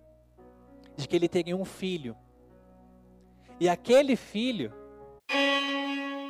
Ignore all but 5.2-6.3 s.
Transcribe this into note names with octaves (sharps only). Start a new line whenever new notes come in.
C#4
C#4